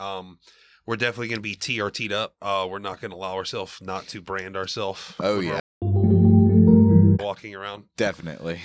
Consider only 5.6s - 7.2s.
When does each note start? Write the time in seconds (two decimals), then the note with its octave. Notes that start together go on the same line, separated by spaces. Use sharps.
5.82 G2 F4
5.96 G4
6.03 F3 A3
6.10 G4
6.25 G2 G4
6.46 F3 A3
6.67 G2 A#4
6.89 E3 G3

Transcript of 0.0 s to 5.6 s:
Um, we're definitely going to be TRT'd up. Uh, we're not going to allow ourselves not to brand ourselves Oh, when yeah.